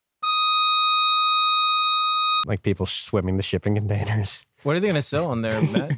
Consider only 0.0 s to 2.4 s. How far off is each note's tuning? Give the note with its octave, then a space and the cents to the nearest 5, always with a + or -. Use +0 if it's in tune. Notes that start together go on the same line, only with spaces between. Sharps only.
D#6 +5